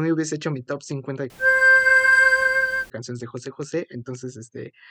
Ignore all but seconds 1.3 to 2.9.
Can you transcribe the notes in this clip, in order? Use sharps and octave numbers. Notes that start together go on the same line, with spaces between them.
C5 G6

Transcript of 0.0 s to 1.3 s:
mí hubiese hecho mi top 50 de